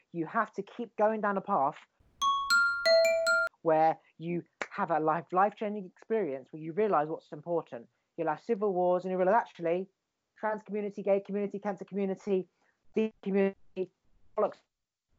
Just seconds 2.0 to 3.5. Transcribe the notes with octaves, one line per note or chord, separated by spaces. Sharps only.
C#6
F6
E5
D7
F6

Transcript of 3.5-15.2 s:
where you have a life life changing experience where you realize what's important. You'll have civil wars, and you realize actually, trans community, gay community, cancer community, the community,